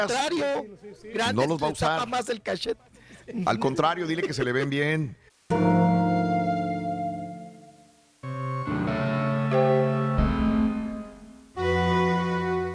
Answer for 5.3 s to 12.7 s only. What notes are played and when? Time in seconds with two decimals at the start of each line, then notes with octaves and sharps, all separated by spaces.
5.50 D2 G#2 F3 A#4 F5
8.23 C3 C#5
8.67 D#2 A2 F#3 D4
8.87 C#3 A3 C#5 E5
9.51 G4 C5 E5 G5
10.18 G#3 A3 C4 D#5
11.56 F2 F#4 B4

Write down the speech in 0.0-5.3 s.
contrario, Sí, sí, sí. grandes No los va a usar. más el cachete. Al contrario, dile que se le ven bien.